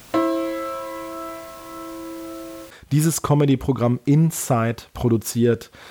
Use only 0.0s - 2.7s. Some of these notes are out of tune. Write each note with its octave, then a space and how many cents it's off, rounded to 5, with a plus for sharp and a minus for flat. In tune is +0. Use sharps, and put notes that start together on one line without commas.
E4 +0 C5 +40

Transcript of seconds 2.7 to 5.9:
dieses Comedy-Programm Inside produziert.